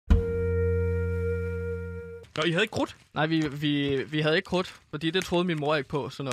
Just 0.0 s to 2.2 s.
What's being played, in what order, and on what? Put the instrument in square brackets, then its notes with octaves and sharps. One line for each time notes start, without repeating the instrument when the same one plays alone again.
[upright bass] F2 [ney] A#4